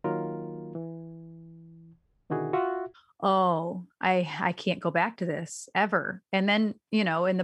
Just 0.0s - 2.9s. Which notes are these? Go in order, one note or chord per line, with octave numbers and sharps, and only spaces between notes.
D#3 F#3 A#3 F4 A#4
E3
B2 D3 D#3 E4 F#4 G#4
F4 F#4 E5